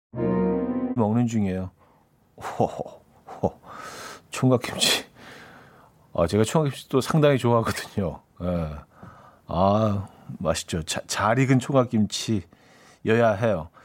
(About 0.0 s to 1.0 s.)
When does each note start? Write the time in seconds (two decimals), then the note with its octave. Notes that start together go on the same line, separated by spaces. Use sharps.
0.13 D#2 B2 F#3 D#4 F4 A#4
0.46 B3 C4